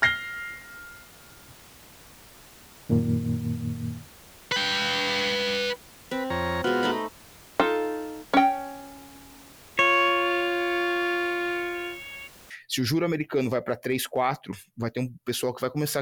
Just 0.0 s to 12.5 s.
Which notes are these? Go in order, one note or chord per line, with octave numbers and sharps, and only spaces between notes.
F6 A#6 C7 G7
F#2 A#2 D#3 A#3
B4 G5
C4 B4
F2 C#5 A#5
B2 G#3 B3 F4 F#5
A3 D#4 B5
D#4 F4 A4
C#4 G5
F4 C#5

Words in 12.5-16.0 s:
Se o juro americano vai para 3, 4, vai ter um pessoal que vai começar